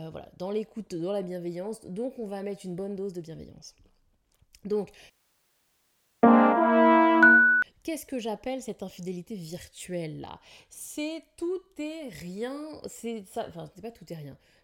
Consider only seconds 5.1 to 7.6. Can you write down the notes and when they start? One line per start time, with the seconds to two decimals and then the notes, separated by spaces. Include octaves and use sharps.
6.23 G#3 A#3 C4 D4
6.56 E4
7.23 F#6